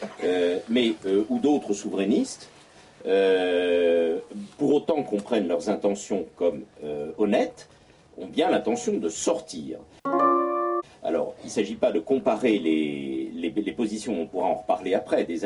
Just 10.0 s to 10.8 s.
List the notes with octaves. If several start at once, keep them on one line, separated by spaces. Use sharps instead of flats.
C#4
F4
D5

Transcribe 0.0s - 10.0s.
euh, mais ou d'autres souverainistes, pour autant qu'on prenne leurs intentions comme honnêtes, ont bien l'intention de sortir.